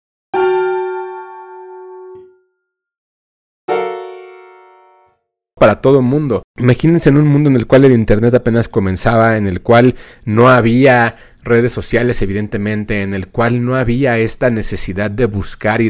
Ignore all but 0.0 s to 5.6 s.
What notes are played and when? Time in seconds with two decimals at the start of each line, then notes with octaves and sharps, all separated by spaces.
0.34 F#4 G5 A5 F6
3.68 F#4 A4 A#4 D5 F5